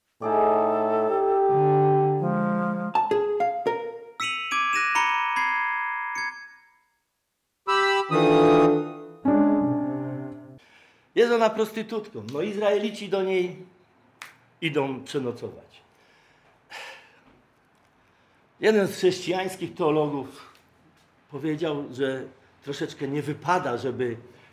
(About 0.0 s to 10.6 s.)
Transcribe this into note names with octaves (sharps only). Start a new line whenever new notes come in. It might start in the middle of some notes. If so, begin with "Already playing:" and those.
A2 D#4 G#4 A4 D5
G4
D3
F3 G#3
A5
G#4
F5
A#4
E6 B6 C#7 D#7 F7 F#7
D6 G#6 D7 D#7
F#6 A#6 D#7 E7
A#5 B5 C#7 G7
B5 G#6 C7
G#6 C#7
G4 B5 E6
D#3 E3 D4 F4 A4 D#6
G#3 C#4 D4
C3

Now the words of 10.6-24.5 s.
Jest ona prostytutką. No Izraelici do niej idą przenocować. Jeden z chrześcijańskich teologów powiedział, że troszeczkę nie wypada, żeby